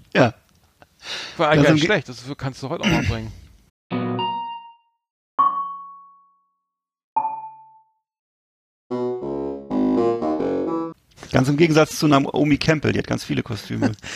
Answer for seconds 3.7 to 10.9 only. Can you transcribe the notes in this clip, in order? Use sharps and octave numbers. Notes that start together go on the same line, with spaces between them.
A#2 F#3 B3
A#5
C#6
A5
B2
C#2
G#1
A#2
D#2
F#1
E3